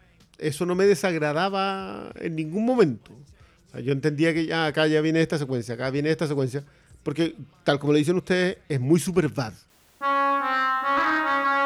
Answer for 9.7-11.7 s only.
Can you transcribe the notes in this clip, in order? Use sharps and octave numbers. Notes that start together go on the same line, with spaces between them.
C#4
C4
C#4
E4
D#4
C#4
C#4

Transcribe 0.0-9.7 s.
eso no me desagradaba en ningún momento. O sea, yo entendía que ya acá ya viene esta secuencia, acá viene esta secuencia, porque tal como lo dicen ustedes, es muy super bad